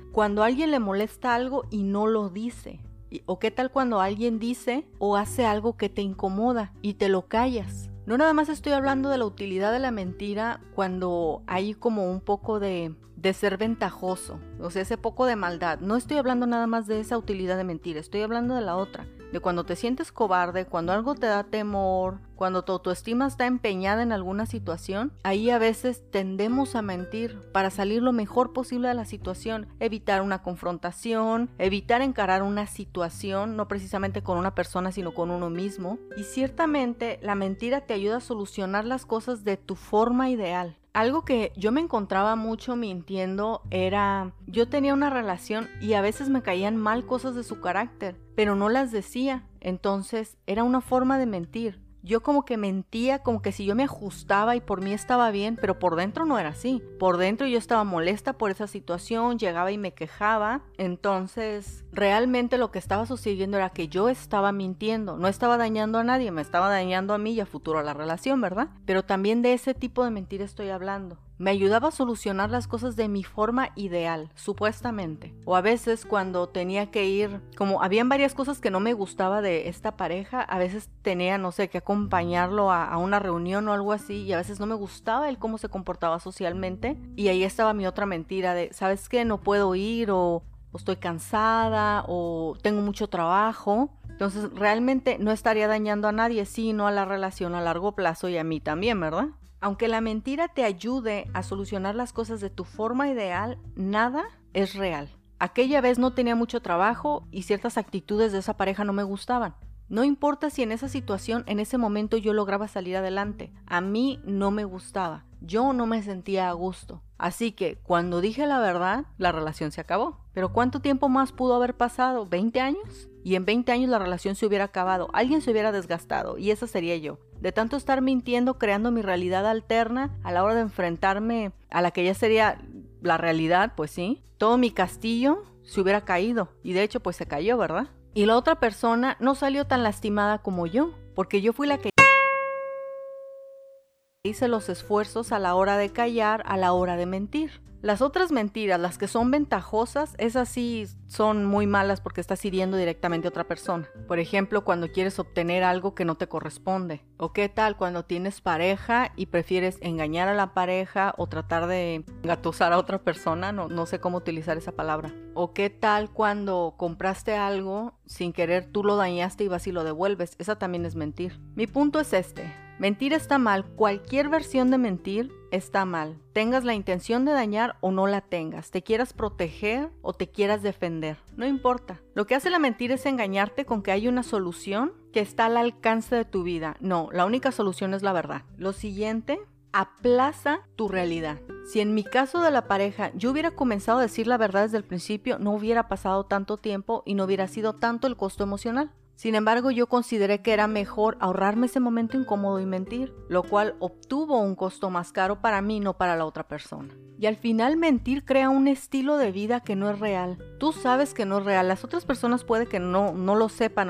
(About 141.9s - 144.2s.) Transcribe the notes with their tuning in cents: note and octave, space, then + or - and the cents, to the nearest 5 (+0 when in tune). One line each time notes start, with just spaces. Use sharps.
C#5 -35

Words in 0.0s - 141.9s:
Cuando alguien le molesta algo y no lo dice. ¿O qué tal cuando alguien dice o hace algo que te incomoda y te lo callas? No nada más estoy hablando de la utilidad de la mentira cuando hay como un poco de, de ser ventajoso, o sea, ese poco de maldad. No estoy hablando nada más de esa utilidad de mentira, estoy hablando de la otra, de cuando te sientes cobarde, cuando algo te da temor, cuando tu autoestima está empeñada en alguna situación, ahí a veces tendemos a mentir para salir lo mejor posible de la situación, evitar una confrontación, evitar encarar una situación, no precisamente con una persona, sino con uno mismo. Y ciertamente la mentira te ayuda a solucionar las cosas de tu forma ideal. Algo que yo me encontraba mucho mintiendo era, yo tenía una relación y a veces me caían mal cosas de su carácter, pero no las decía. Entonces era una forma de mentir yo como que mentía, como que si yo me ajustaba y por mí estaba bien, pero por dentro no era así. Por dentro yo estaba molesta por esa situación, llegaba y me quejaba. Entonces, realmente lo que estaba sucediendo era que yo estaba mintiendo, no estaba dañando a nadie, me estaba dañando a mí y a futuro a la relación, ¿verdad? Pero también de ese tipo de mentira estoy hablando. Me ayudaba a solucionar las cosas de mi forma ideal, supuestamente. O a veces cuando tenía que ir, como habían varias cosas que no me gustaba de esta pareja, a veces tenía, no sé, que acompañarlo a, una reunión o algo así, y a veces no me gustaba él cómo se comportaba socialmente. Y ahí estaba mi otra mentira de, ¿sabes qué? No puedo ir o, o estoy cansada o tengo mucho trabajo. Entonces realmente no estaría dañando a nadie, sino a la relación a largo plazo y a mí también, ¿verdad? Aunque la mentira te ayude a solucionar las cosas de tu forma ideal, nada es real. Aquella vez no tenía mucho trabajo y ciertas actitudes de esa pareja no me gustaban. No importa si en esa situación, en ese momento yo lograba salir adelante. A mí no me gustaba. Yo no me sentía a gusto. Así que cuando dije la verdad, la relación se acabó. Pero ¿cuánto tiempo más pudo haber pasado? ¿20 años? Y en 20 años la relación se hubiera acabado, alguien se hubiera desgastado, y esa sería yo. De tanto estar mintiendo, creando mi realidad alterna, a la hora de enfrentarme a la que ya sería la realidad, pues sí, todo mi castillo se hubiera caído. Y de hecho, pues se cayó, ¿verdad? Y la otra persona no salió tan lastimada como yo, porque yo fui la que